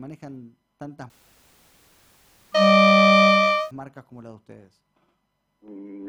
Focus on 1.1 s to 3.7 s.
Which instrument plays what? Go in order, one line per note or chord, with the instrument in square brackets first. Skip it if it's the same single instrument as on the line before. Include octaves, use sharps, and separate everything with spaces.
[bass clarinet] G3 [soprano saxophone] D#5 [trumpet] D6